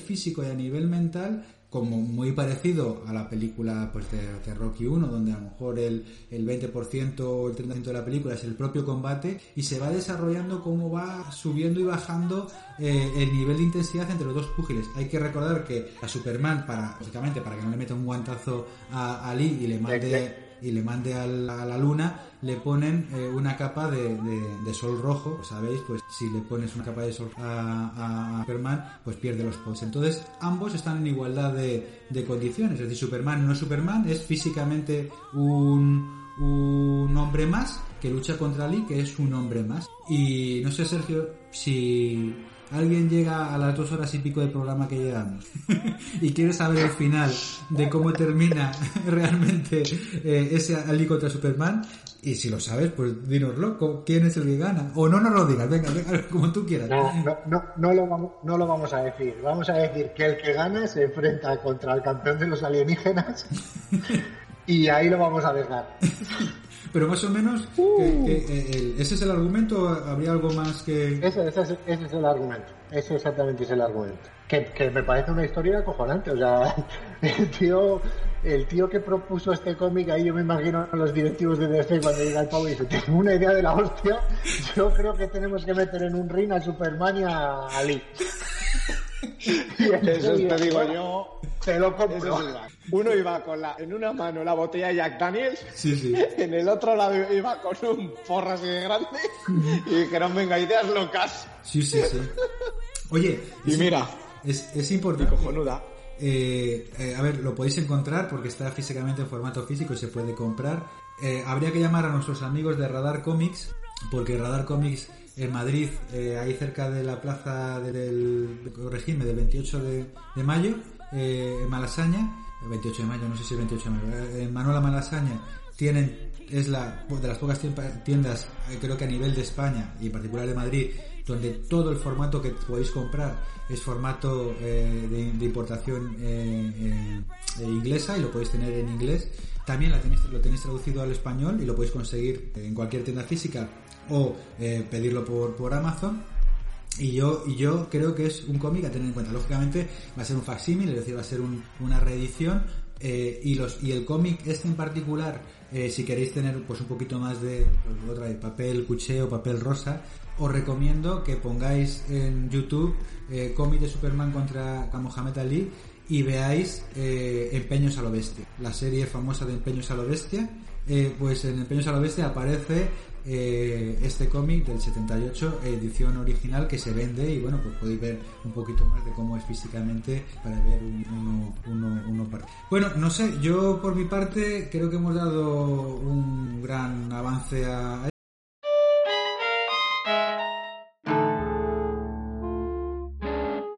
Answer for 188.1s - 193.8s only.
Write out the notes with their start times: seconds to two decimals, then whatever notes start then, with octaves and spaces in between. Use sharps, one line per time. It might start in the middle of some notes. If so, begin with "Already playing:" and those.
188.64 D5
189.05 G#4 B5
189.37 A#4 F5
189.70 C6 D#6
190.05 G#3 E5
190.40 A#5
191.06 A2 D3 E3 D#4 A4
191.39 C#2 G#4
192.42 F4
193.22 G#3 C#4 D4 G#4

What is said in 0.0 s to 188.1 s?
físico y a nivel mental como muy parecido a la película pues de, Rocky 1, donde a lo mejor el, el 20% o el 30% de la película es el propio combate y se va desarrollando cómo va subiendo y bajando eh, el nivel de intensidad entre los dos púgiles. Hay que recordar que a Superman, para, básicamente para que no le meta un guantazo a, a Lee y le mande y le mande a la, luna, le ponen eh, una capa de, de, sol rojo, ¿sabéis? Pues si le pones una capa de sol a, Superman, pues pierde los poderes. Entonces ambos están en igualdad de, de condiciones, es decir, Superman no es Superman, es físicamente un un hombre más que lucha contra Lee, que es un hombre más. Y no sé, Sergio, si alguien llega a las dos horas y pico del programa que llegamos y quiere saber el final de cómo termina realmente eh, ese Ali contra Superman, y si lo sabes, pues dínoslo, ¿quién es el que gana? O no nos lo digas, venga, venga, como tú quieras. No, no, no, no, lo vamos, no lo vamos a decir. Vamos a decir que el que gana se enfrenta contra el campeón de los alienígenas y ahí lo vamos a dejar. Pero más o menos, uh. eh, ¿ese es el argumento? ¿Habría algo más que...? Ese, ese, ese, es el argumento. Ese exactamente es el argumento. Que, que, me parece una historia acojonante. O sea, el tío, el tío que propuso este cómic, ahí yo me imagino a los directivos de DC cuando llega el pavo y dice, tengo una idea de la hostia, yo creo que tenemos que meter en un ring a Superman y a Ali. Eso te digo yo. Se lo compro. Uno iba con la, en una mano la botella de Jack Daniels, sí, sí. en el otro lado iba con un porra así de grande y dijeron, venga, ideas locas. Sí, sí, sí. Oye, y mira, es, es importante. Cojonuda. Eh, eh, a ver, lo podéis encontrar porque está físicamente en formato físico y se puede comprar. Eh, habría que llamar a nuestros amigos de Radar Comics porque Radar Comics en Madrid, eh, ahí cerca de la plaza del, regime del 28 de, mayo, eh, en Malasaña, el 28 de mayo, no sé si el 28 de mayo, eh, en Manuela Malasaña, tienen, es la de las pocas tiendas, creo que a nivel de España y en particular de Madrid, donde todo el formato que podéis comprar es formato de, importación inglesa y lo podéis tener en inglés. También lo tenéis traducido al español y lo podéis conseguir en cualquier tienda física o eh, pedirlo por, por Amazon. Y yo, y yo creo que es un cómic a tener en cuenta. Lógicamente va a ser un facsímil, es decir, va a ser una reedición. Eh, y los y el cómic este en particular, eh, si queréis tener pues un poquito más de otra vez, papel cuché o papel rosa, os recomiendo que pongáis en YouTube cómic de Superman contra Mohamed Ali y veáis Empeños a lo Bestia, la serie famosa de Empeños a lo Bestia. pues en Empeños a lo Bestia aparece eh, este cómic del 78, edición original que se vende y bueno, pues podéis ver un poquito más de cómo es físicamente para ver uno, uno, uno Bueno, no sé, yo por mi parte creo que hemos dado un gran avance a,